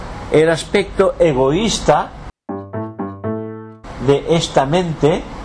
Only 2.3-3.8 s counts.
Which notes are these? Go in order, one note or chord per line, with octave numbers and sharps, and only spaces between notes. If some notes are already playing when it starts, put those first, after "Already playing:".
G2 G3
A2 A3
G2 G3
A2 A3